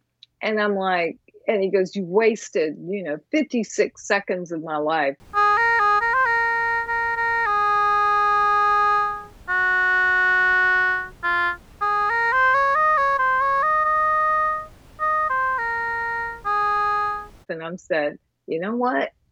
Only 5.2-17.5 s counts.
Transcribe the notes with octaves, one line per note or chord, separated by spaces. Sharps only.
G#4
A#4
G#4
A#4
C5
A#4
A#4
A#4
G#4
F#4
F4
G#4
A#4
C5
C#5
D#5
C#5
C5
C#5
D#5
D#5
D#5
C5
A#4
G#4